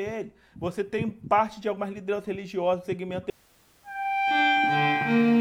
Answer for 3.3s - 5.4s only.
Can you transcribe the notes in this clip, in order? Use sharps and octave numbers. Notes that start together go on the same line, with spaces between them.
G5
D4
D3
A#3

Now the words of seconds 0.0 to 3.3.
ele. Você tem parte de algumas lideranças religiosas do segmento